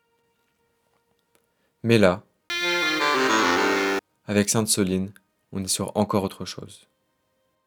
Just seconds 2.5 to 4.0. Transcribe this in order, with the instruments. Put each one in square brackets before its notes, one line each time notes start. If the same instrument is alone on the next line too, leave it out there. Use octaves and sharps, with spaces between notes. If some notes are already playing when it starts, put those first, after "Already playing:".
Already playing: [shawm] F4
[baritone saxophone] F3
D#3
[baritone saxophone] D3 [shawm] G4
[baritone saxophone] C3 [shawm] D#4
[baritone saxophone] A2
[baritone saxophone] F2 [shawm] D4
[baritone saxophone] G2 [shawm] D#4
[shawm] F4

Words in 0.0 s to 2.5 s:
Mais là,